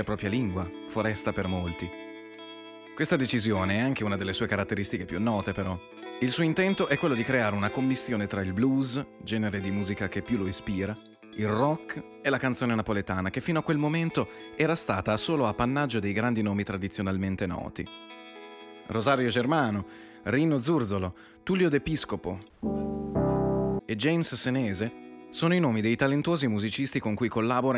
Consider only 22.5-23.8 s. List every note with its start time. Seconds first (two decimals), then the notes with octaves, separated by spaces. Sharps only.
22.62 D2 D3 G3
23.15 C2 C3 E3 G3 D4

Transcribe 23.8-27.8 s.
e James Senese sono i nomi dei talentuosi musicisti con cui collabora